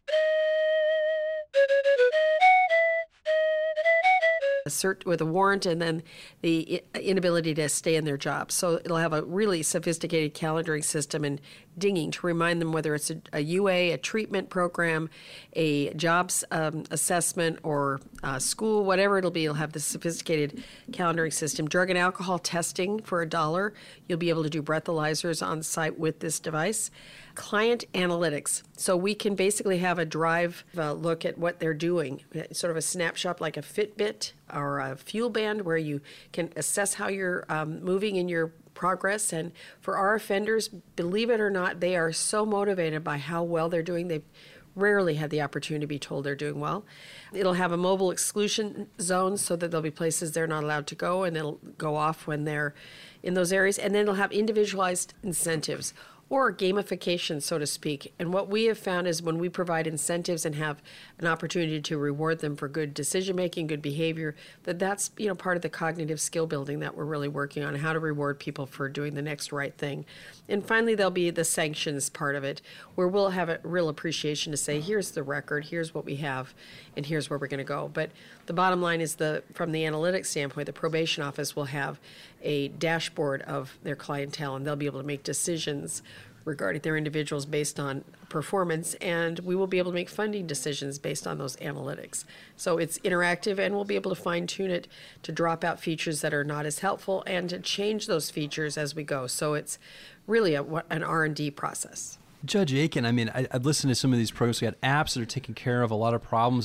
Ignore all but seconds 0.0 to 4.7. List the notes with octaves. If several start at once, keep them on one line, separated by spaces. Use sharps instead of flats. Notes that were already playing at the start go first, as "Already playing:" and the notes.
C#5
D#5
C#5
C#5
C#5
B4
D#5
F#5
E5
D#5
D#5
E5
F#5
E5
C#5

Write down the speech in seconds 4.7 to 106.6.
cert, with a warrant, and then the inability to stay in their job. So it'll have a really sophisticated calendaring system and dinging to remind them whether it's a, a UA, a treatment program, a jobs um, assessment, or school, whatever it'll be. You'll have the sophisticated calendaring system. Drug and alcohol testing for a dollar. You'll be able to do breathalyzers on site with this device. Client analytics. So we can basically have a drive uh, look at what they're doing, sort of a snapshot like a Fitbit or a fuel band where you can assess how you're um, moving in your progress. And for our offenders, believe it or not, they are so motivated by how well they're doing. They've rarely had the opportunity to be told they're doing well. It'll have a mobile exclusion zone so that there'll be places they're not allowed to go and it'll go off when they're in those areas. And then it'll have individualized incentives or gamification, so to speak. And what we have found is when we provide incentives and have an opportunity to reward them for good decision making, good behavior, that that's you know part of the cognitive skill building that we're really working on, how to reward people for doing the next right thing. And finally, there'll be the sanctions part of it, where we'll have a real appreciation to say, here's the record, here's what we have, and here's where we're going to go. But the bottom line is the from the analytics standpoint, the probation office will have a dashboard of their clientele, and they'll be able to make decisions regarding their individuals based on performance, and we will be able to make funding decisions based on those analytics. So it's interactive, and we'll be able to fine tune it to drop out features that are not as helpful and to change those features as we go. So it's really a, an R&D process. Judge Aiken, I mean, I, have listened to some of these programs. We got apps that are taking care of a lot of problems